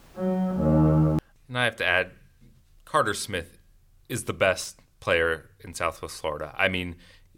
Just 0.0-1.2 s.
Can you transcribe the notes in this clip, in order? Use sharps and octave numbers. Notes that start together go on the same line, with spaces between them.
F#3
D#2